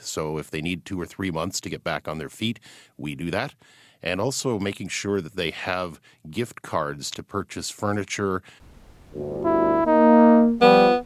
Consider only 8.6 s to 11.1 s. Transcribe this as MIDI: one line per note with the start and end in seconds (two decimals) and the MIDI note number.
9.14 9.79 31
9.14 9.79 38
9.44 9.83 64
9.86 10.54 58
9.86 10.46 63
10.61 10.90 53
10.61 10.89 55
10.61 10.96 59